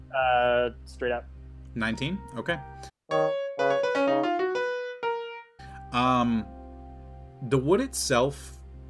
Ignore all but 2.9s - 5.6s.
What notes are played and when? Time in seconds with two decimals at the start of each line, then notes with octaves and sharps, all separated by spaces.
3.11 D#3 C#5
3.59 C#3 B4
3.70 C#5
3.83 B4
3.95 C#4
4.07 C#3 D#4
4.23 F4
4.39 F#4
4.55 B4
5.03 A#4